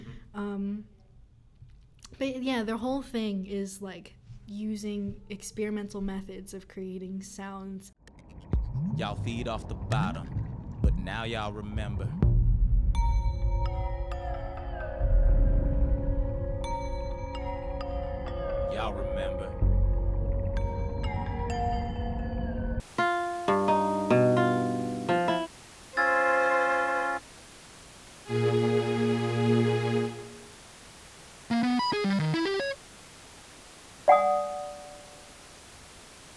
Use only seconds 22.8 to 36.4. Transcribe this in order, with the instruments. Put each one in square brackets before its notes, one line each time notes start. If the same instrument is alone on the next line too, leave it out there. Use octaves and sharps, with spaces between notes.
[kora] F4
G2
D#4
B2
F4
F3
E4
[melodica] C#4 F4 [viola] C5 [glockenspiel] E6 G#6 A6
[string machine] A#2 G#4
[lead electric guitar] A#3
B3
B5
G#4
G3
D#3
E4
G4
C#5
[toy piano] D5 F#5 G#5 D#6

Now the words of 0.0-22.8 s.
Um, but yeah, their whole thing is like using experimental methods of creating sounds. Y'all feed off the bottom, but now y'all remember. Y'all remember.